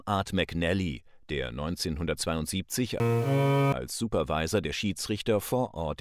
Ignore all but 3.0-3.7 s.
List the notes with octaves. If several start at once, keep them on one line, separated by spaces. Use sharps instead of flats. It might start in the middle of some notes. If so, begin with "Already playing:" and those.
Already playing: A#2
C#3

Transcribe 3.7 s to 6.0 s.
als Supervisor der Schiedsrichter vor Ort